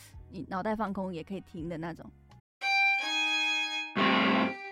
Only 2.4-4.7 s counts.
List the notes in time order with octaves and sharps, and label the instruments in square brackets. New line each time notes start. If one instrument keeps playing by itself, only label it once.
[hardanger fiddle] G5
D#4 G#5
[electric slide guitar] G2 A3 C4 [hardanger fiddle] G4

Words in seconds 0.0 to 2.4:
你脑袋放空也可以听的那种。